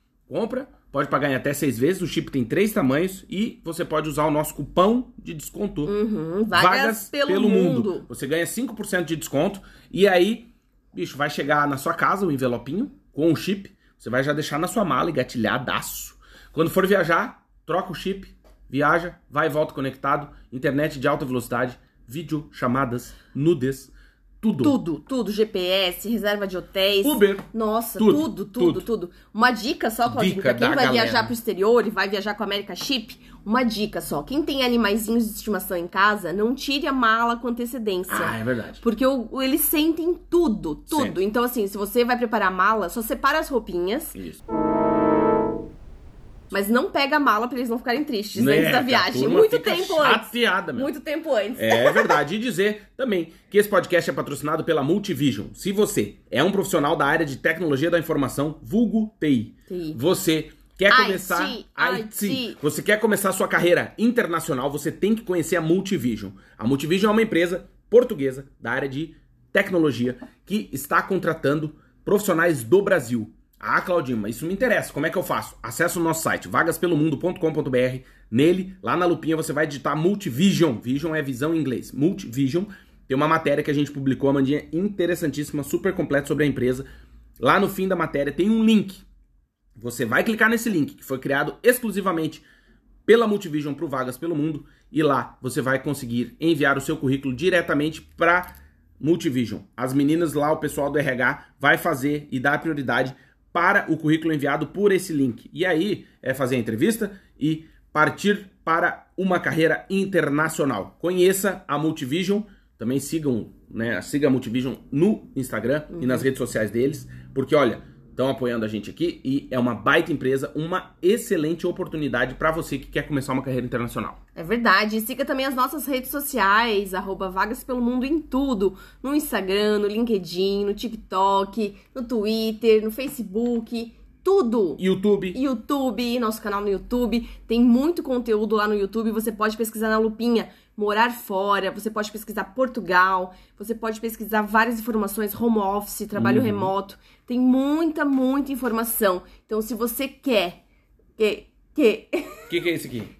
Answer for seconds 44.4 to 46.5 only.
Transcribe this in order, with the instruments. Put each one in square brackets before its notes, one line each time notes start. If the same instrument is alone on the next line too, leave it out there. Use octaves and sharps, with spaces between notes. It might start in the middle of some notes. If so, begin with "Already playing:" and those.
[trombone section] G#1 A3 D#4 E4 A4 A#4